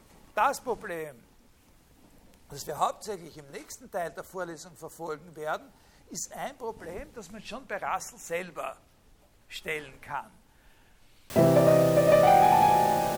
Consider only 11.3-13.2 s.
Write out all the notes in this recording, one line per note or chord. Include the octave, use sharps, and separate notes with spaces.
C3 E3 E5
D5
D#5
D5
D#5
D5
F#5
G5
G#5
A5
G#5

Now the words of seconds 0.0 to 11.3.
das Problem, das wir hauptsächlich im nächsten Teil der Vorlesung verfolgen werden, ist ein Problem, das man schon bei Russell selber stellen kann.